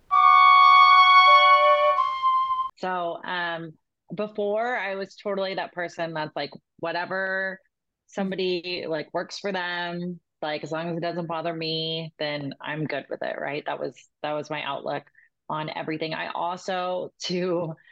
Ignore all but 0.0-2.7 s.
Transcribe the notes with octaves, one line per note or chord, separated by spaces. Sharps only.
F#5 C#6 D6
D5
C6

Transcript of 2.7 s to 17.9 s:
So, um before I was totally that person that's like whatever somebody like works for them, like as long as it doesn't bother me, then I'm good with it, right? That was that was my outlook on everything. I also to